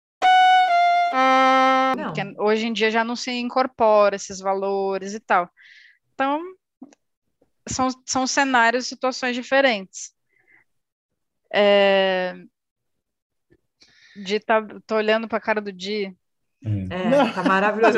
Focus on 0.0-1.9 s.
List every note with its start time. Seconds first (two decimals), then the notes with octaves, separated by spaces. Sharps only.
0.22 F#5
0.70 F5
1.15 C4